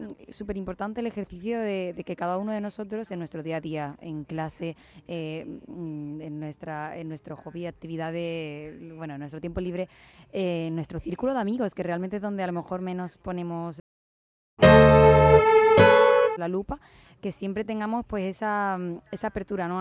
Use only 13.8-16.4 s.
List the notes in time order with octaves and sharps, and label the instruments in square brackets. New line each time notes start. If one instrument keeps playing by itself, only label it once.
[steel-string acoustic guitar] D2 C5 D#5 [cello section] A4
[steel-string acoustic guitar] B4 C#5